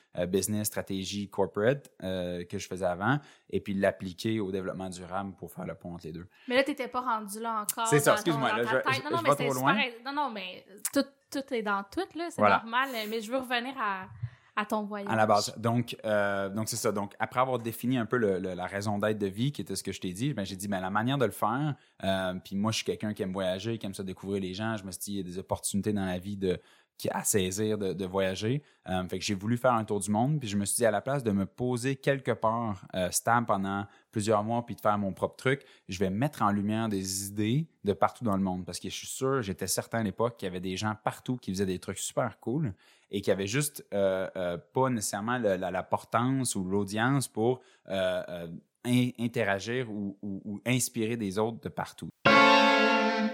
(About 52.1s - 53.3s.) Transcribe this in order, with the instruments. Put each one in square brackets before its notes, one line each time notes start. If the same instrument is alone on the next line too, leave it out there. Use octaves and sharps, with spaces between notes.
[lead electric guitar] A3 [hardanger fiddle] C#4 A4 [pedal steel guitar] C5 F5 [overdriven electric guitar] C#5